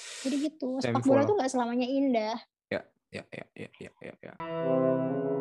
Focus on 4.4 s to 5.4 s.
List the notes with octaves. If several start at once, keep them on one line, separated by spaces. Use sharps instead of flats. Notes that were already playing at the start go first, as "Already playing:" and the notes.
Already playing: E3
C3
C#3